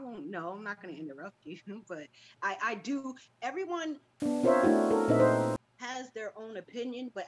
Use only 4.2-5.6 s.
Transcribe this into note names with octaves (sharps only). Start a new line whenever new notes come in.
B3 D4
C4 F4 A#4 C5 C#5 E5
A3 D4 E4 F#4
A4 A#4
A#2 C4 D#4 B4 D#5 E5
D#4 C5